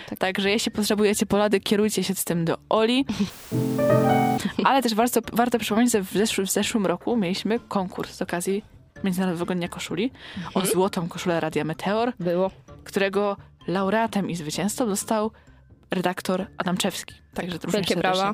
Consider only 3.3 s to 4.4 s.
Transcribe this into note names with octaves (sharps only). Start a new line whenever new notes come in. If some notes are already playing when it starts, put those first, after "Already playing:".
C3 D#3 A3
D5
C3 D#3 A3 D#5
G5
F#5